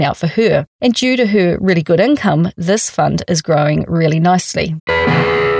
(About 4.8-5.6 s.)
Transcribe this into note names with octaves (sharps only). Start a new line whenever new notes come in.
G#4 B4
C#3 E3 B3 G#4 B4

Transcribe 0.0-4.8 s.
out for her. And due to her really good income, this fund is growing really nicely.